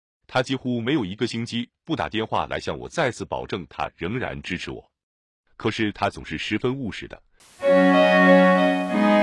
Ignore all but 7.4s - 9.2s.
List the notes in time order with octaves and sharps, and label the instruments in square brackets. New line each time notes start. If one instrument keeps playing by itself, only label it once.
[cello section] F#3 C#4 F#4 [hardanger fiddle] C#5
[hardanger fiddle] D#5
C#5
D#5
[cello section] G#3 B3 D#4 G#4 [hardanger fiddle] D#5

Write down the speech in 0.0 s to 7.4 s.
他几乎没有一个星期不打电话来向我再次保证他仍然支持我。可是他总是十分务实的，